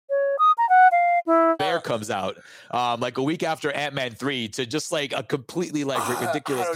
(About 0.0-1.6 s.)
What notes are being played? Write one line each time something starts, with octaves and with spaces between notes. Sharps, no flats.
C#5
D#6
A#5
F#5
F5
E4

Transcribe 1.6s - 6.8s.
Bear comes out um, like a week after Ant Man three to just like a completely like ridiculous